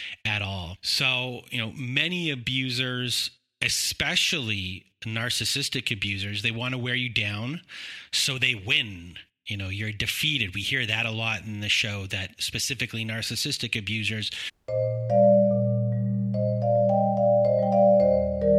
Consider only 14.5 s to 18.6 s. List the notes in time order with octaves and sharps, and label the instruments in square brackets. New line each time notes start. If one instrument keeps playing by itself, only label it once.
[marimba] A#2 C5 D#5
G3 D5 F5
A#2
G3
A#2 C5 D#5
D5 F5
G3
D#5 G5
A#2 D5 F5
C5 D#5
G3 G5
D5 F5
D#2 C5 D#5
D#3 G3 A#4 D5